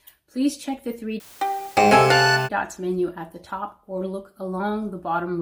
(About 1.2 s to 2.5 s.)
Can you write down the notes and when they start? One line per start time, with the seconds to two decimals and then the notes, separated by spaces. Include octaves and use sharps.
1.41 G4
1.77 G#2 G4
1.91 C3 A4 F5 G#5
2.10 F5 A5 F#6